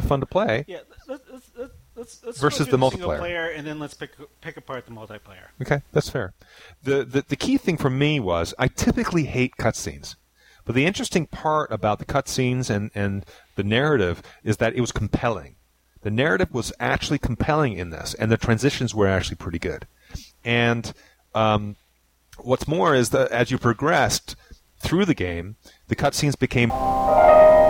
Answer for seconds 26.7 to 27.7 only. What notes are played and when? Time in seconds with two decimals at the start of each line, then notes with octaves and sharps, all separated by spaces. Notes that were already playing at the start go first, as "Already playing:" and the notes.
Already playing: C3 C4
26.80 G3
27.08 A#4 D#5
27.18 F5
27.28 D#5
27.36 G3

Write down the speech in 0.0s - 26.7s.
of fun to play. Yeah, let's let's let's, let's, Versus the single multiplayer. player, and then let's pick pick apart the multiplayer. Okay, that's fair. The, the the key thing for me was I typically hate cutscenes, but the interesting part about the cutscenes and and the narrative is that it was compelling. The narrative was actually compelling in this, and the transitions were actually pretty good. And um, what's more is that as you progressed through the game, the cutscenes became